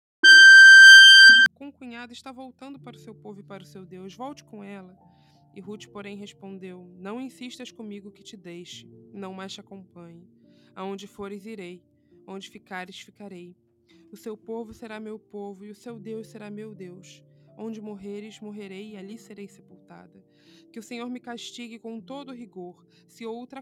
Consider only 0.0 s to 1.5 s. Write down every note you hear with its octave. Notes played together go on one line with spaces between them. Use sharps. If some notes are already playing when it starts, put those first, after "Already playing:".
G6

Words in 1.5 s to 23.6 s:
concunhada está voltando para o seu povo e para o seu Deus, volte com ela. E Ruth, porém, respondeu: Não insistas comigo que te deixe, não mais te acompanhe. Aonde fores, irei, onde ficares, ficarei. O seu povo será meu povo e o seu Deus será meu Deus. Onde morreres, morrerei e ali serei sepultada. Que o Senhor me castigue com todo rigor, se outra